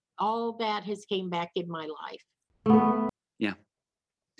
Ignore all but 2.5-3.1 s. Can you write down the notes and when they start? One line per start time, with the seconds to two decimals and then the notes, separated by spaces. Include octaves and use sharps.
2.66 A3
2.70 B3
2.73 B4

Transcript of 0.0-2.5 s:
all that has came back in my life.